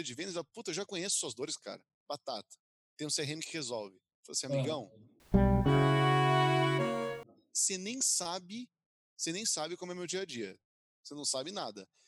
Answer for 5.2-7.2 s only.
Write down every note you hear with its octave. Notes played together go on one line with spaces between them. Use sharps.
B1 G3
C#3 E4 F#4
A#3 C#5